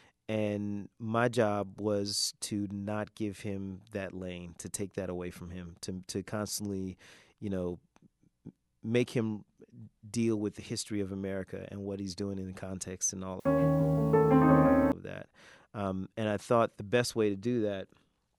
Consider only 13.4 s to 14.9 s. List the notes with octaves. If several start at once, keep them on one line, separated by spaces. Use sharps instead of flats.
D#2 C#4
D#3
D#2
A3
D#2 A4
D#2 C4
D#4
D#2 C#4
D#2 C#4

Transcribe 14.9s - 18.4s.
of that. Um, and I thought the best way to do that